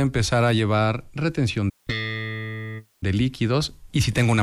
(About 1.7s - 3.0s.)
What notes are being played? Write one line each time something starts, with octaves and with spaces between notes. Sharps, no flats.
A2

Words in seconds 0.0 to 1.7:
empezar a llevar retención